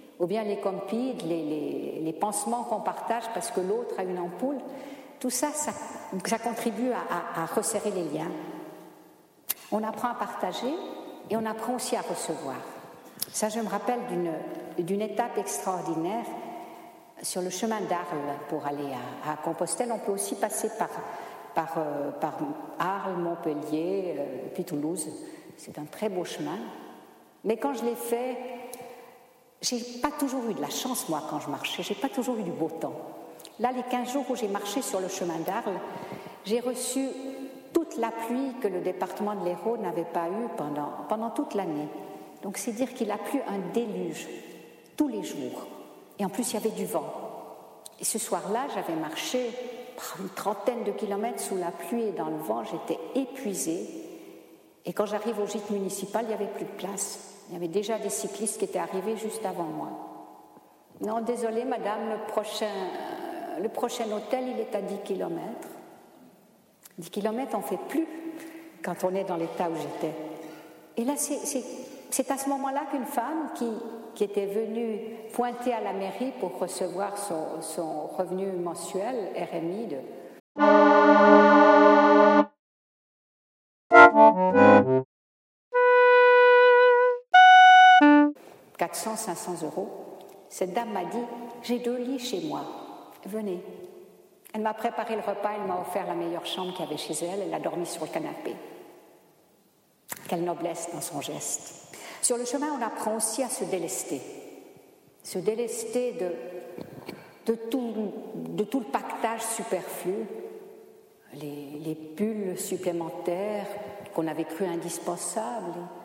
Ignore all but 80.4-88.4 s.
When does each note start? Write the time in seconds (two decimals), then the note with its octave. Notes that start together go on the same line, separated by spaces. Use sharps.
80.58 G#3 D4
83.92 D4 F4 A#4 E5 F5
84.12 A3 D4
84.31 F#3
84.52 G#2 G#3 C4 C#4 B4
84.79 C3
85.74 B4
87.34 F#5
88.01 D4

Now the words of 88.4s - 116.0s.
400-500 euros, cette dame m'a dit J'ai deux lits chez moi, venez. Elle m'a préparé le repas, elle m'a offert la meilleure chambre qu'il y avait chez elle, elle a dormi sur le canapé. Quelle noblesse dans son geste. Sur le chemin, on apprend aussi à se délester. Se délester de de tout, de tout le pactage superflu, les, les pulls supplémentaires qu'on avait cru indispensables,